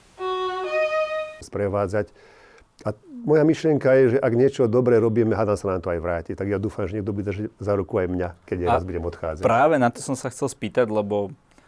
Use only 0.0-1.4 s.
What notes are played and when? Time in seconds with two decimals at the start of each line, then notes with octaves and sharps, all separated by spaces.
0.19 F#4
0.66 D#5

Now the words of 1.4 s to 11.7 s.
sprevádzať, a moja myšlienka je, že ak niečo dobre robíme, hádam sa nám to aj vráti. Tak ja dúfam, že niekto bude držať za ruku aj mňa, keď ja raz budem odchádzať. Práve na to som sa chcel spýtať, lebo